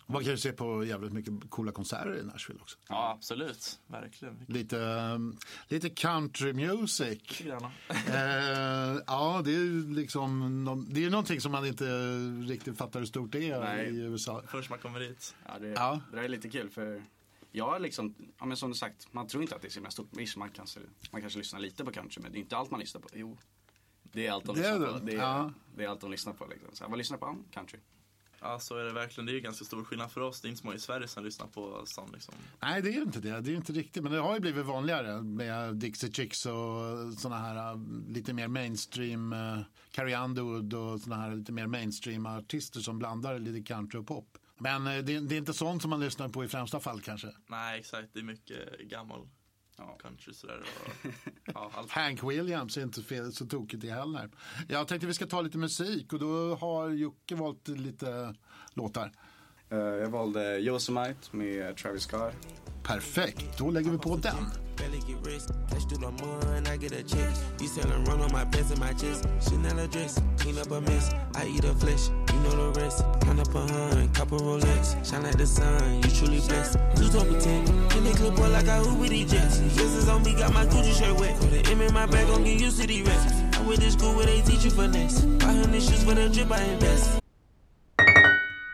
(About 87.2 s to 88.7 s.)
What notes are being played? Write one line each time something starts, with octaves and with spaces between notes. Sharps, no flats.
A#6
C#7
A#6
F#6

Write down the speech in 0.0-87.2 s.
Man kan ju se på jävligt mycket coola konserter i Nashville också. Ja, absolut. Verkligen. Lite, um, lite country music. Eh, ja, det är liksom det är någonting som man inte riktigt fattar hur stort det är Nej. i USA. Först man kommer dit. Ja, det, Ja. det där är lite kul för jag är liksom, ja men som du sagt, man tror inte att det är så himla stort. Visst, man kanske, man kanske lyssnar lite på country men det är inte allt man lyssnar på. Jo, det är allt de Det är lyssnar det. på. Det är, Ja. det är allt de lyssnar på. Liksom. Så här, vad lyssnar på? Country. Ja, så är det verkligen. Det är ju ganska stor skillnad för oss. Det är inte så många i Sverige som lyssnar på sån liksom. Nej, det är ju inte det. Det är ju inte riktigt. Men det har ju blivit vanligare med Dixie Chicks och såna här äh, lite mer mainstream, uh, Carrie Underwood och såna här lite mer mainstream artister som blandar lite country och pop. Men uh, det, det, är inte sånt som man lyssnar på i främsta fall kanske. Nej, exakt. Det är mycket gammal ja. country sådär. Och, ja, Hank Williams är inte fel, så tokigt det heller. Jag tänkte vi ska ta lite musik och då har Jocke valt lite låtar. Uh, jag valde Yosemite med Travis Scott. Perfekt, då lägger vi på den. A. You a a you know the rest. Count up a hun, couple Rolex. Shine like the sun, you truly blessed. Two top of ten, in the clip boy like I Uber these jets. It's on me, got my Gucci shirt wet. Put the M in my bag, gon' get used to these reps. I went to school where they teach you finesse. 500 shoes for the drip, I invest.